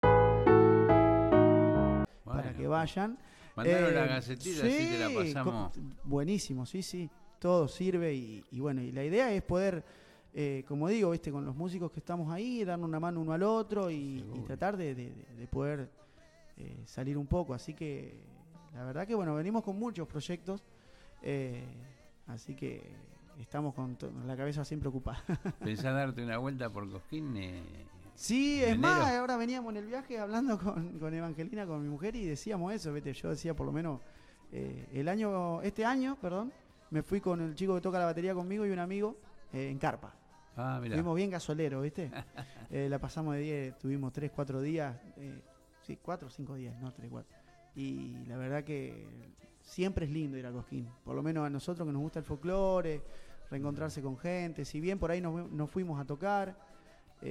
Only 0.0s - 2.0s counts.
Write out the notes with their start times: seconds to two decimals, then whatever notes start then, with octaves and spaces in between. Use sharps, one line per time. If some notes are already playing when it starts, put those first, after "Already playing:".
0.03 A1 G#4 B4
0.46 A2 E3 F#4 A4
0.89 A1 E4 G#4
1.31 A2 E3 D#4 F#4
1.74 C#2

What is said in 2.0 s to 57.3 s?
para que vayan. Eh, mandanos la gacetita, así te la sí, pasamos. buenísimo, sí, sí. Todo sirve y, y bueno, y la idea es poder, eh, como digo, viste, con los músicos que estamos ahí, darnos una mano uno al otro y, y tratar de, de- de- de poder eh, salir un poco. Así que la verdad que bueno, venimos con muchos proyectos, eh, así que estamos con la cabeza siempre ocupada. ¿Pensás darte una vuelta por Cosquín? eh, Sí, es más, ahora veníamos en el viaje hablando con, con Evangelina, con mi mujer, y decíamos eso, vete, yo decía por lo menos eh, el año, este año, perdón, me fui con el chico que toca la batería conmigo y un amigo eh, en carpa. Ah, mira. Fuimos bien gasoleros, ¿viste? Eh, la pasamos de 10, tuvimos 3, 4 días, eh, sí, 4 o 5 días, no 3, 4. Y la verdad que siempre es lindo ir a Cosquín, por lo menos a nosotros que nos gusta el folclore, reencontrarse con gente, si bien por ahí nos, nos fuimos a tocar,